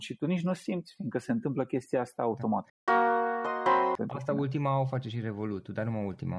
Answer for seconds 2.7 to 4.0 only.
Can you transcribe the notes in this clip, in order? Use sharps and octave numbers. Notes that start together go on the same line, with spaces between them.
A#3 F#4
D#5 C6
F#3 C4 B5 C6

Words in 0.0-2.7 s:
Și tu nici nu simți, fiindcă se întâmplă chestia asta automat.